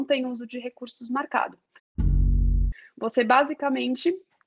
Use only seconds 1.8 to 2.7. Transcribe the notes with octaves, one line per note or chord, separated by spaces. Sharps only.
F#1 D#2